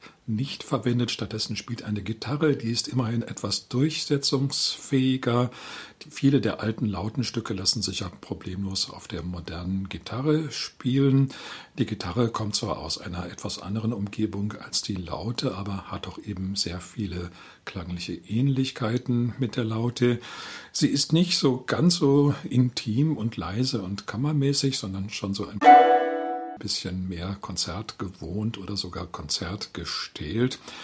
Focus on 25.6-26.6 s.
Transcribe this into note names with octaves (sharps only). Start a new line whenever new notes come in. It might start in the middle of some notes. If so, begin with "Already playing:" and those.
D4 E4 B4 F#5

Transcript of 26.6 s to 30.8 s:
bisschen mehr konzertgewohnt oder sogar konzertgestählt